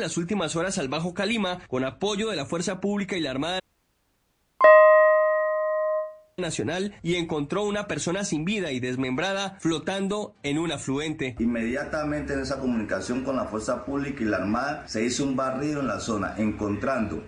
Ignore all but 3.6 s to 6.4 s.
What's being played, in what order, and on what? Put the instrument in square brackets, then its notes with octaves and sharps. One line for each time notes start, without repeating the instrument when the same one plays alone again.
[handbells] D#5 C6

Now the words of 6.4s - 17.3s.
Nacional y encontró una persona sin vida y desmembrada flotando en un afluente. Inmediatamente en esa comunicación con la Fuerza Pública y la Armada se hizo un barrido en la zona, encontrando